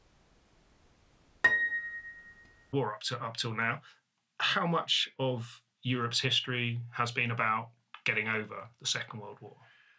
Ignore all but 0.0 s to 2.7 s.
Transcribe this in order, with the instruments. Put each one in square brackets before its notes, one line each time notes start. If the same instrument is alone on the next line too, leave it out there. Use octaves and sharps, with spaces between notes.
[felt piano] A#6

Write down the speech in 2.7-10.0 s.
War up to up till now. How much of Europe's history has been about getting over the Second World War?